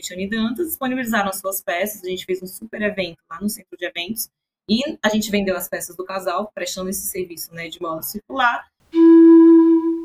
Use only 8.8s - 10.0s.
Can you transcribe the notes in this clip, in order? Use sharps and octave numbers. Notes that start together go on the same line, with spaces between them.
E4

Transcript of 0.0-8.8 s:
e Tiane Dantas disponibilizaram as suas peças, a gente fez um super evento lá no centro de eventos, e a gente vendeu as peças do casal, prestando esse serviço né, de modo circular,